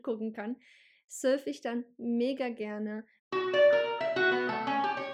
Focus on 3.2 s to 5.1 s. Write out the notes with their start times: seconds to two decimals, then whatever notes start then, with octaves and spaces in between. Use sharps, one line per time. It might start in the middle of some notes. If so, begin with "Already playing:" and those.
3.32 F#4
3.53 D5
3.73 A#4
4.01 E5
4.16 F#4
4.31 B3
4.49 A3
4.67 C#4
4.84 G4
4.97 C#5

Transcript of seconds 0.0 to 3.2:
gucken kann, surfe ich dann mega gerne